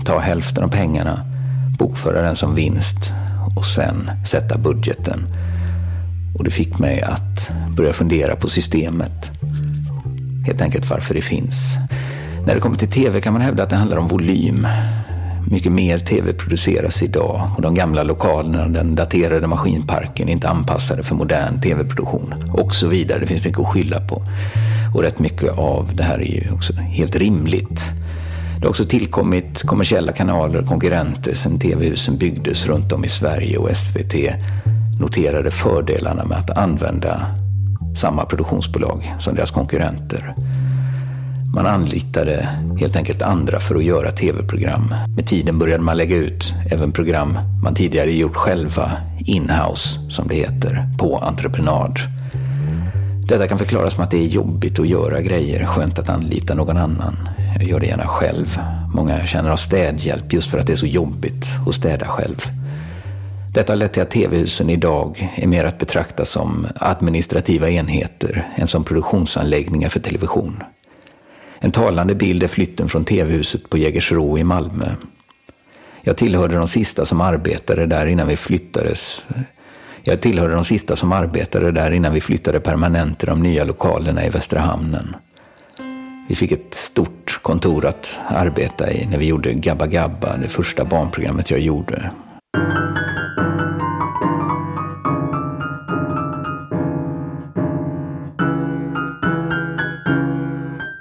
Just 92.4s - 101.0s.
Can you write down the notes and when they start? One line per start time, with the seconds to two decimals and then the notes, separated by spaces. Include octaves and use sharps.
92.54 G1 G2 E3 F6 G6
92.70 G6
92.76 E6 F#6
92.96 F#6 G#6
93.08 G#6
93.17 F6 G6
93.37 G1 G2 E3 E6 F#6
93.59 E6 F#6
93.79 A#5 C6
94.00 B5 C#6
94.15 B5
94.21 G1 G2 E3 A#5 C6
94.40 D6
94.49 B5 C#6
94.76 C#6 D#6
95.05 G1 F2 C#3 E3 C#6 D#6
95.33 D6 E6
95.60 D#6 F6
95.88 G1 F2 C#3 E3 D#6 F6
96.10 D#6
96.16 D6 E6
96.33 E6
96.44 D#6 F6
96.71 G1 F2 C#3 E3
97.56 G1 F2 C#3 E3
98.39 C#2 C#3 E3 E6 F#6
98.95 D#6 F6
99.22 C#2 C#3 E3 E6 F#6
99.50 F6 G6
99.78 F#6 G#6
100.06 C#2 C#3 E3 F6 G6
100.80 G6